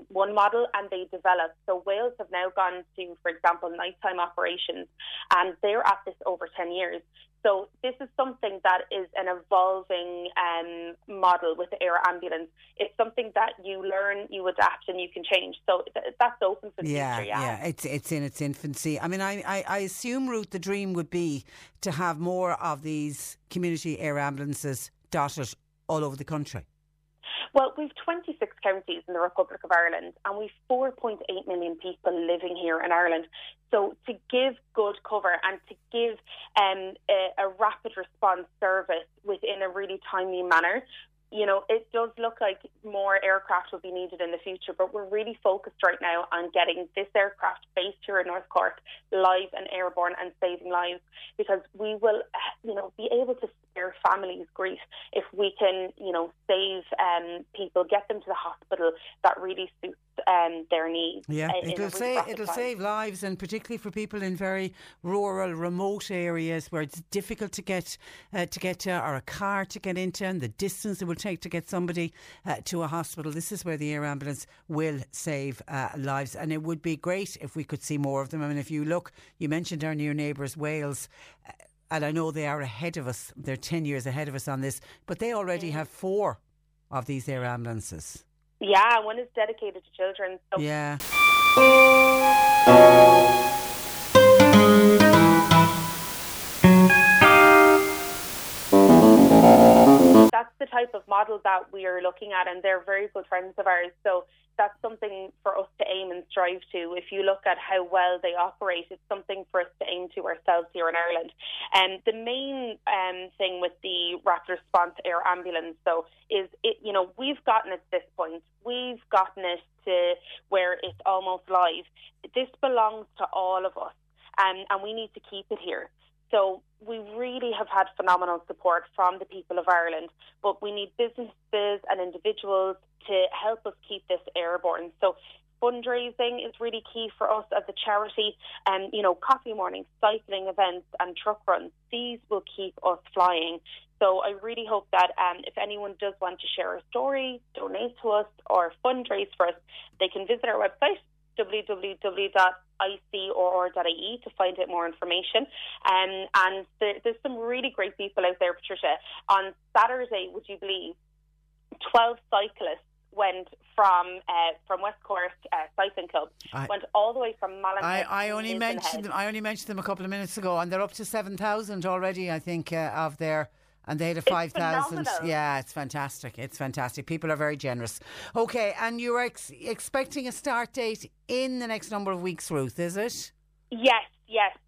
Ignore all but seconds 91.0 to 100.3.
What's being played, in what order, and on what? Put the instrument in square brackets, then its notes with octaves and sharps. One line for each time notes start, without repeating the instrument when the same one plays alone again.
[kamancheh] D6
[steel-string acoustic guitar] C4
[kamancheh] G#5
[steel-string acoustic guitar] F2 B2 C#4
[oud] C5
D4
G#3
D#4
E3
E3
[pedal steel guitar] F#3
G#5
D#4 G4 D#5 F5 D6
[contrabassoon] G2
E2
A2
F#1
A1
A#1
A#1
A#1
C#3
F2
A2